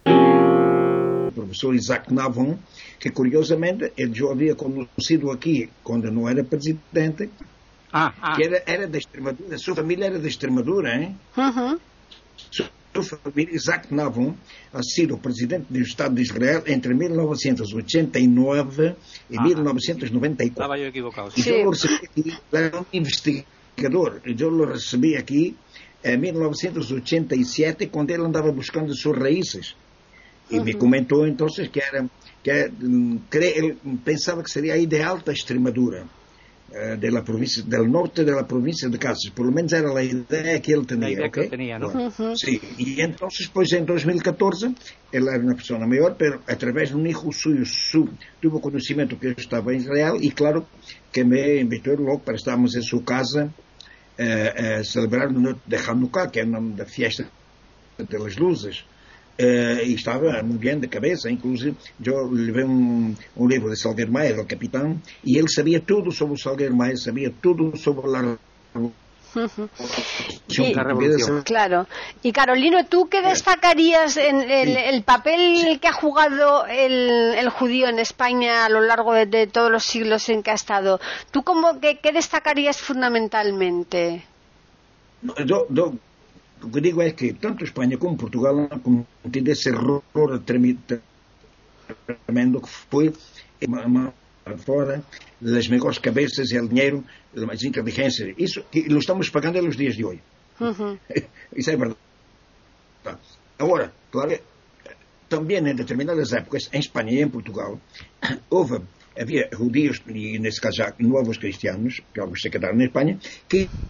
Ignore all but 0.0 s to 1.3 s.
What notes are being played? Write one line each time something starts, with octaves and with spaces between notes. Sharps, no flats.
C3 F3 A#3 C#4